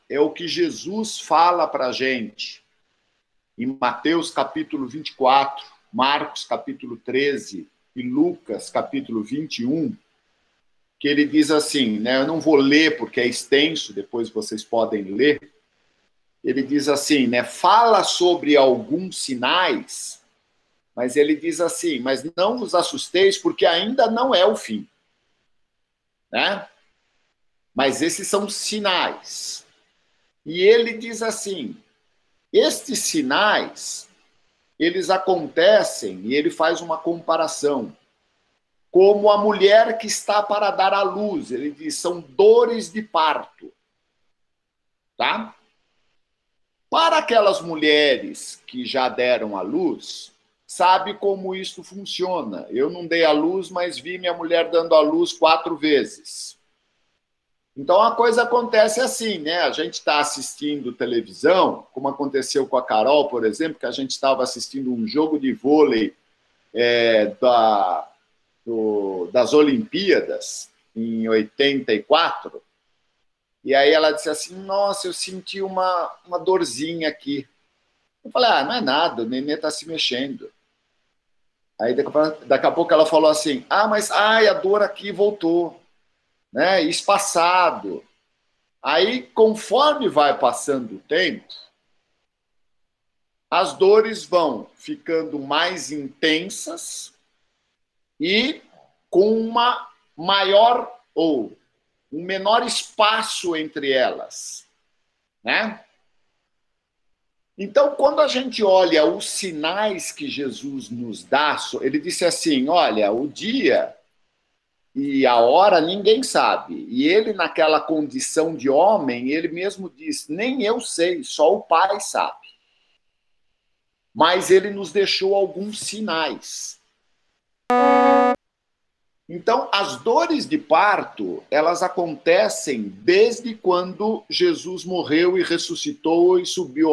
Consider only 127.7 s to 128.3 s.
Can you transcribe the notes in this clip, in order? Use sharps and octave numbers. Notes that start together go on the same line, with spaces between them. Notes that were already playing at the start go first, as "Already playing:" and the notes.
Already playing: B3
C#4